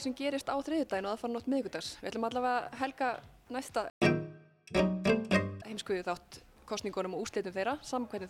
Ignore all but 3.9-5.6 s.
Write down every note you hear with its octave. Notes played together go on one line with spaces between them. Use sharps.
C#2 G#2 D#3 G#3 E5 G5
F#3 G3 C#4 D#4
G3 A3 C5
G2 C#4 C5 D#5 C6